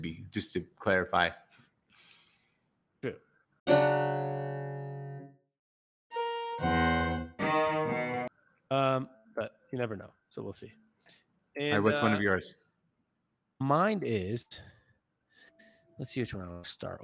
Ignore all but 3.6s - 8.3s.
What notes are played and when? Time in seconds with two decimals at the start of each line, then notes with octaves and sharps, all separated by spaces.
3.67 C#3 F#3 D4 F#5
6.12 A#4
6.60 E2 C5 F#5
7.40 D#3
7.87 B2